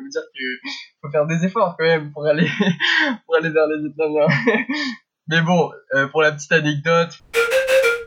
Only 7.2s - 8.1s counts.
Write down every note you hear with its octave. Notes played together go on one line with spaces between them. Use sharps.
A#4
C5
C5
A#4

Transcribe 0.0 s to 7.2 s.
vous dire qu'il faut faire des efforts quand même pour aller, pour aller vers les Vietnamiens. Mais bon, euh, pour la petite anecdote,